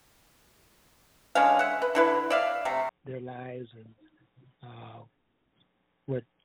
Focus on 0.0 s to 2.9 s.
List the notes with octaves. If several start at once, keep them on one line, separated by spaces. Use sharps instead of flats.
D3 G#3 C#4 F5
E5 F#5
B4
D3 E4 B4
D5 E5 F5
C3 A3